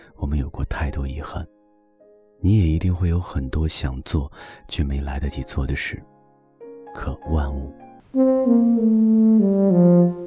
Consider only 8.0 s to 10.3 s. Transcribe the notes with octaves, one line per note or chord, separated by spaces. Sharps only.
C4
A#3
A3
G3
F3